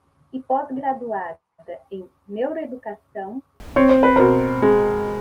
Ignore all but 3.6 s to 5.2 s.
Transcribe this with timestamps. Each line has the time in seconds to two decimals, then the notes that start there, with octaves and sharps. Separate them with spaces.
3.76 C4 C#5
3.89 C5
4.03 B4
4.16 B2 A#4 C5
4.62 G#3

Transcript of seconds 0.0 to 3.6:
e pós-graduada em neuroeducação,